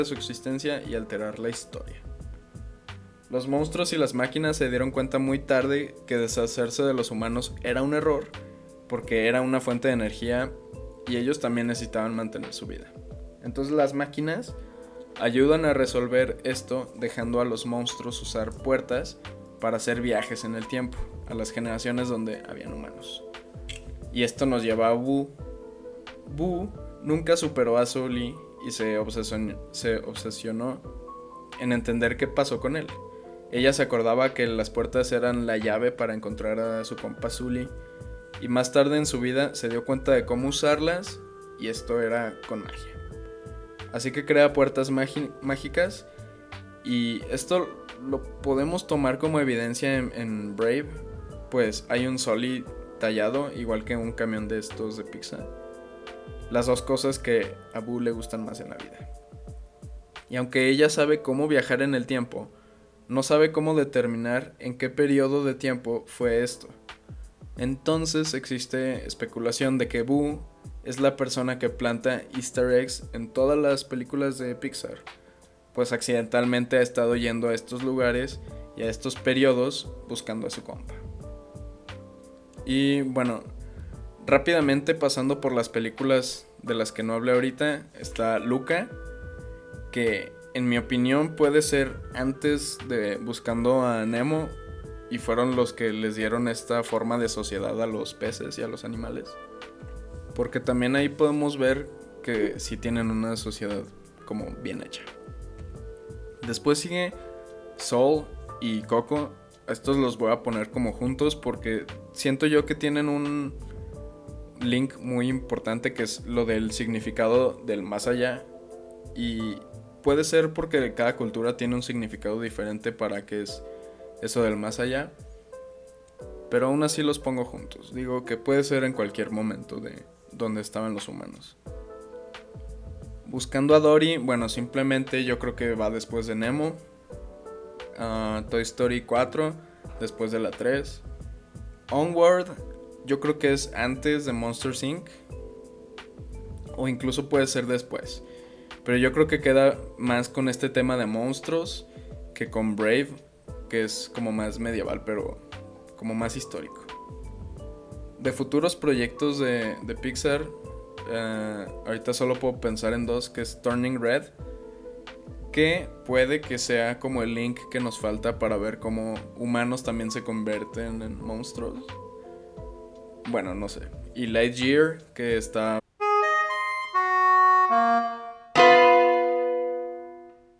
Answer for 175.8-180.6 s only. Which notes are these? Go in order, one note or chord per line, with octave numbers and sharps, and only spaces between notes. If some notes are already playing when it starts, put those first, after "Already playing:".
G#4
D#5
C6
F#4
A#3
B3 F4 B4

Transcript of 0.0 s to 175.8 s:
de su existencia y alterar la historia. Los monstruos y las máquinas se dieron cuenta muy tarde que deshacerse de los humanos era un error, porque era una fuente de energía y ellos también necesitaban mantener su vida. Entonces las máquinas ayudan a resolver esto dejando a los monstruos usar puertas para hacer viajes en el tiempo a las generaciones donde habían humanos. Y esto nos lleva a Wu. Wu nunca superó a Sully y se obsesionó, se obsesionó en entender qué pasó con él. Ella se acordaba que las puertas eran la llave para encontrar a su compa Sully y más tarde en su vida se dio cuenta de cómo usarlas y esto era con magia. Así que crea puertas mágicas. Y esto lo podemos tomar como evidencia en, Brave. Pues hay un Soli tallado, igual que un camión de estos de pizza. Las dos cosas que a Boo le gustan más en la vida. Y aunque ella sabe cómo viajar en el tiempo, no sabe cómo determinar en qué periodo de tiempo fue esto. Entonces existe especulación de que Boo es la persona que planta easter eggs en todas las películas de Pixar, pues accidentalmente ha estado yendo a estos lugares y a estos periodos buscando a su compa. Y bueno, rápidamente pasando por las películas de las que no hablé ahorita, está Luca, que en mi opinión puede ser antes de Buscando a Nemo y fueron los que les dieron esta forma de sociedad a los peces y a los animales. Porque también ahí podemos ver que sí tienen una sociedad como bien hecha. Después sigue Soul y Coco. Estos los voy a poner como juntos porque siento yo que tienen un link muy importante que es lo del significado del más allá. Y puede ser porque cada cultura tiene un significado diferente para qué es eso del más allá. pero aún así los pongo juntos. Digo que puede ser en cualquier momento de donde estaban los humanos. Buscando a Dory, bueno, simplemente yo creo que va después de Nemo. Ah, Toy Story 4, después de la 3. Onward, yo creo que es antes de Monsters Inc. O incluso puede ser después. Pero yo creo que queda más con este tema de monstruos que con Brave, que es como más medieval, pero como más histórico. De futuros proyectos de, Pixar, eh, ahorita solo puedo pensar en dos, que es Turning Red, que puede que sea como el link que nos falta para ver cómo humanos también se convierten en monstruos. Bueno, no sé. Y Lightyear, que está